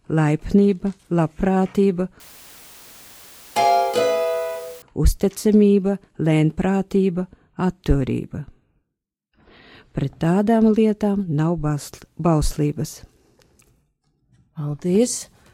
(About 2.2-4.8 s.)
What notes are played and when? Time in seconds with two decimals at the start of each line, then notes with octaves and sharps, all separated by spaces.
3.56 G4 A#4 C5 F5 G#5
3.94 G#4 B4 E5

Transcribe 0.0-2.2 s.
laipnība, labprātība,